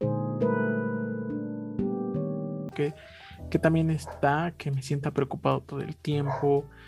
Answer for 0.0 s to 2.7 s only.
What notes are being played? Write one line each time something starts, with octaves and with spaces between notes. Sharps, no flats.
A#2 D3 G#3 D#4 G#4 C5
G3 A3 A#4 B4
D4
G3 A#3 B3 G4
D#3 C#5